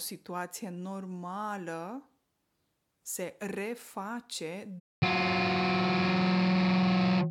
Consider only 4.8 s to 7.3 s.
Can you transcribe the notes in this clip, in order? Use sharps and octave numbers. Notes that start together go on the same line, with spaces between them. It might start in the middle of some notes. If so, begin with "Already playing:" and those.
F#3 F4